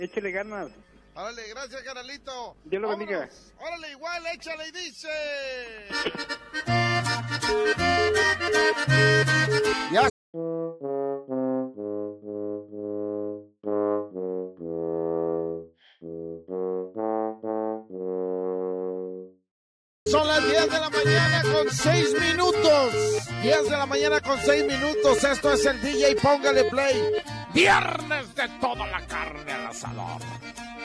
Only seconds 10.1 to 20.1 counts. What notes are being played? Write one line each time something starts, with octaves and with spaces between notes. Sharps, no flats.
E3
C#3
C3
G#2
G#2
G#2
G#2
F#2
E2
E2
F#2
A2
A2
F#2